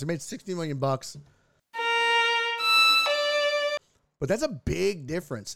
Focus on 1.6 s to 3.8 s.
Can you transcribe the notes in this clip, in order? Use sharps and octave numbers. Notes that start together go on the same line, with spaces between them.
A#4
E6
D5